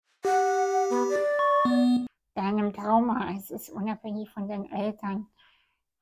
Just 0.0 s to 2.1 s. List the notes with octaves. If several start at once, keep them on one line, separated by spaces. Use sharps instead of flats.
G4 F#5
B3
D5
C#6
B3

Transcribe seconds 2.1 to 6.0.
deinem Trauma. Es ist unabhängig von deinen Eltern.